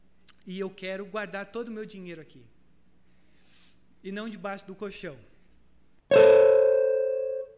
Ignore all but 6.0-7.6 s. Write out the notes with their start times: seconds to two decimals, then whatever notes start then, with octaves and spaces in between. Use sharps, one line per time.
6.11 A4 C5 C#5